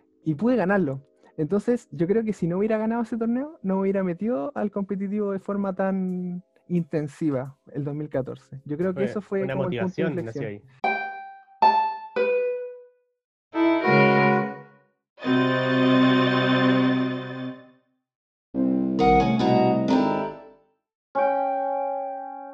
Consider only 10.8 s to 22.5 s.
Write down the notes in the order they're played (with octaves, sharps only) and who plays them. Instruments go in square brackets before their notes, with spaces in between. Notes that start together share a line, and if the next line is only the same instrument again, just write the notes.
[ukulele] G5
A5
B4
[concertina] D#4 A4 [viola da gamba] E4
[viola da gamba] C#3 G#3 A#4 [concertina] F#4 B4
[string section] C3 G3 C4 F#4 D#5 A6
[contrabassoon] C2 [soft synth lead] C4
[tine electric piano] A#1 D#3 [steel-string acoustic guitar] A#4 F#5 [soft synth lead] D#6
[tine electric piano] C3 A3 [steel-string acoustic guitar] C#4
[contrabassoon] C2 [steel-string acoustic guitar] B2 F#4 A#5 [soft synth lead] D#5
[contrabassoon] G#1 [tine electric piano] C4 D#5 A#5 [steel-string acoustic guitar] D4 E4 G4 [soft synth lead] A4
[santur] C#4 G5